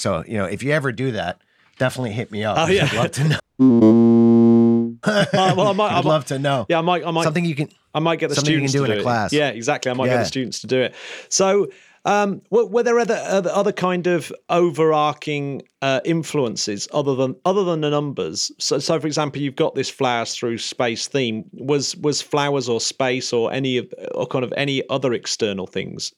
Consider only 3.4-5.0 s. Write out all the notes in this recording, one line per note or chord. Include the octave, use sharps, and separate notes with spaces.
C3
A#2
A2
A#2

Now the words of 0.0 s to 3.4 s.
So you know, if you ever do that definitely hit me up. Oh yeah, I'd love to know.